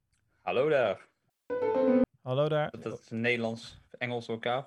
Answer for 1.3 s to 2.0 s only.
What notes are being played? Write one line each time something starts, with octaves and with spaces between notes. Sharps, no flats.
B4
A4
C4
B3